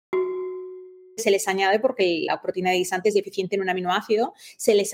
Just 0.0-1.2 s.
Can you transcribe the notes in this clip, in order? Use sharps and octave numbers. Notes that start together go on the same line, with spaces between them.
F#4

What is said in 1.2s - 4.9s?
se les añade, porque la proteína de guisante es deficiente en un aminoácido, se les